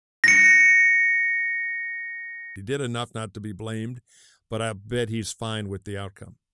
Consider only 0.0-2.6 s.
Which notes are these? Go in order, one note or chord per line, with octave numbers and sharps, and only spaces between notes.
A#6 C#7